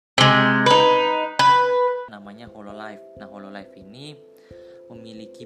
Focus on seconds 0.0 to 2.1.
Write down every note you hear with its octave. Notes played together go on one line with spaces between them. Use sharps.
C3 G#3
D#4 B4
B4